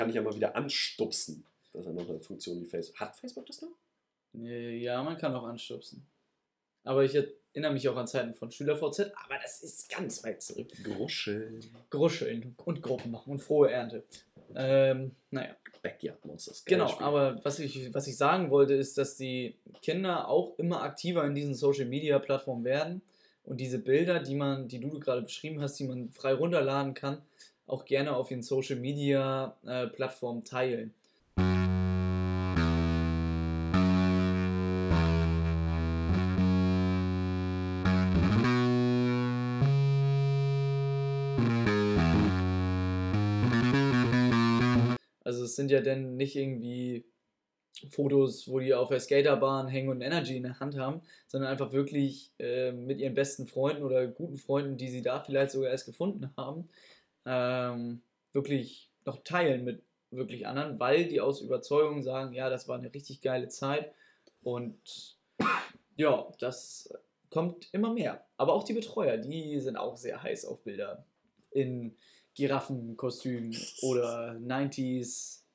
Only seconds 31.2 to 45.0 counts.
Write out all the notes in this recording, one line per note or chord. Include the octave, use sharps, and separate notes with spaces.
F#2
E2
F#2
E2
F#2
F#2
F#2
E2
F#2
G#2
A#2
B2
C#3
A#2
G#2
E2
G#2
F#2
G#2
B2
A#2
B2
C#3
B2
A#2
B2
A#2
B2
A#2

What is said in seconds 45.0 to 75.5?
Also es sind ja dann nicht irgendwie Fotos, wo die auf der Skaterbahn hängen und Energy in der Hand haben, sondern einfach wirklich äh, mit ihren besten Freunden oder guten Freunden, die sie da vielleicht sogar erst gefunden haben, ähm, wirklich noch teilen mit wirklich anderen, weil die aus Überzeugung sagen, ja, das war eine richtig geile Zeit und ja, das kommt immer mehr. Aber auch die Betreuer, die sind auch sehr heiß auf Bilder in Giraffenkostümen oder 90s,